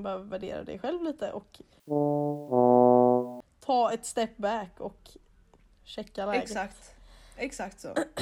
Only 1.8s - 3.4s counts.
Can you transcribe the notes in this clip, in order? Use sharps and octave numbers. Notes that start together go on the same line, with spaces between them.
D3
B2